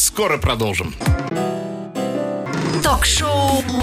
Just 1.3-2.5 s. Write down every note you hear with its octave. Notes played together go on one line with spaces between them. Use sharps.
E3
B2 F#3 G3 B3 E4
B2 G3 B3 C4 E4
D4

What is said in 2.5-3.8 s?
Ток-шоу